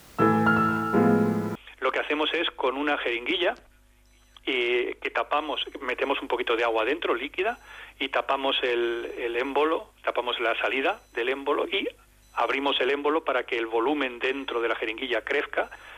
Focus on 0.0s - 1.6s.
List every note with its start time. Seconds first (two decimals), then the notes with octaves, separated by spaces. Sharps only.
0.19 A2 E3 A3 E6
0.46 F6
0.56 E6
0.93 A2 F3 G#3 B3